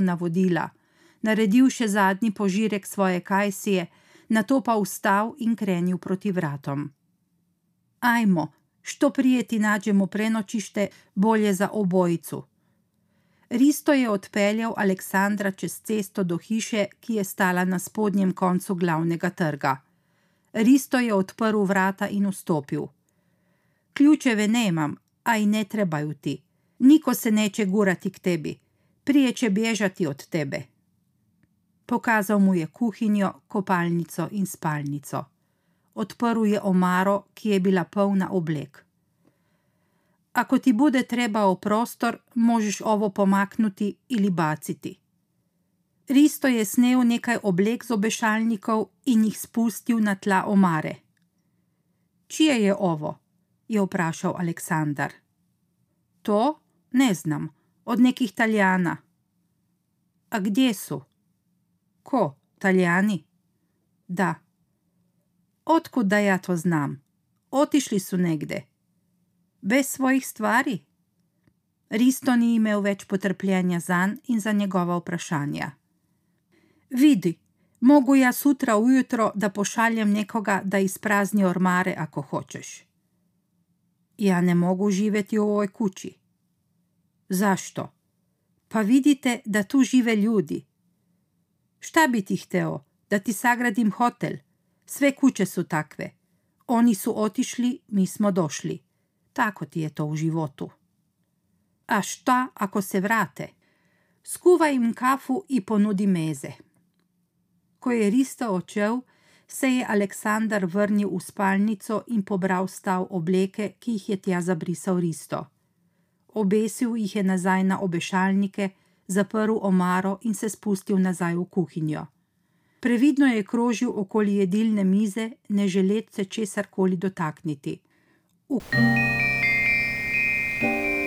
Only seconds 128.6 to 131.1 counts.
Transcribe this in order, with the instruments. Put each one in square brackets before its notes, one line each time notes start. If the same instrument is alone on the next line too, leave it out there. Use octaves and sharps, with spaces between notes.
[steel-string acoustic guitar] C3 G3 A#3 [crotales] A#6
[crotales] D#7
D7
C7
D7
D#7
[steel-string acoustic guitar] A#3 D4 G4 C5 [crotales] D#7
[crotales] D7